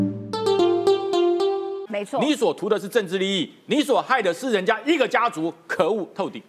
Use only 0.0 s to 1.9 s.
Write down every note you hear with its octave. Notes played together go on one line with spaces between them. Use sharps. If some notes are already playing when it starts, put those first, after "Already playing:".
Already playing: A2 G3 D4
A4
G4
F4
G4
F4
G4